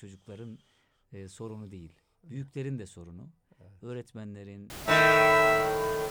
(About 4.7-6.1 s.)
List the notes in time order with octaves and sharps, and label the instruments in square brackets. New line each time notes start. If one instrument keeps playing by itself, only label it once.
[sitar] A2 D#3 [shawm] E5